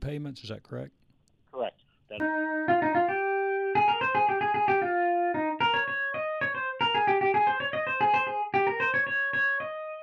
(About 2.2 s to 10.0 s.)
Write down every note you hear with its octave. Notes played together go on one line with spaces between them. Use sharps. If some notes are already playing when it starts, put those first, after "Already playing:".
Already playing: D#4
F4
D#4
F4
G4
G#4
A#4
C5
G#4
G4
G#4
G#4
G4
F4
D#4
A#4
C#5
C#5
D#5
C#5
C5
A#4
G#4
G4
G4
G#4
C5
C#5
D#5
C5
G#4
C5
G#4
G4
A#4
C5
C#5
C#5
C#5
D#5